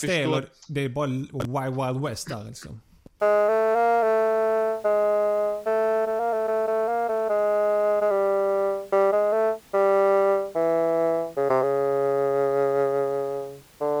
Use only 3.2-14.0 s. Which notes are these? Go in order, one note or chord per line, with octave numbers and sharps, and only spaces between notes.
G#3
A3
A#3
A3
G#3
A3
A3
A#3
A3
A3
A3
A#3
A3
G#3
G#3
G3
G3
G#3
A3
G3
E3
C#3
C3
C#3
D3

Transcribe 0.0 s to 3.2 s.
det eller det är bara Wild Wild West där liksom?